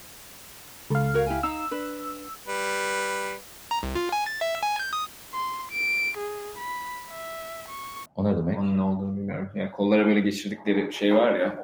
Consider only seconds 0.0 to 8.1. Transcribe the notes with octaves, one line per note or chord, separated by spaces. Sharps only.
C#2 A4 F5
F#4 A#4 C#5
E4 G4 G#5
D#4 F5 A#5 E6
D4 B4
G3 B4
A#5
C2
F4
G#5
A6
E5
G#5
G6
D#6
C6
D7
G#4
B5
E5
C#6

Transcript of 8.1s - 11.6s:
O ne demek? Onun ne olduğunu bilmiyorum. Yani kollara böyle geçirdikleri şey var ya.